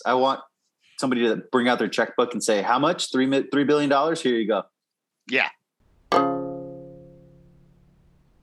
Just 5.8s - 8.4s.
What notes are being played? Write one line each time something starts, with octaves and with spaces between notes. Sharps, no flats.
C#3 F3 G3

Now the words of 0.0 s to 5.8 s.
I want somebody to bring out their checkbook and say, "How much? Three three billion dollars? Here you go. Yeah.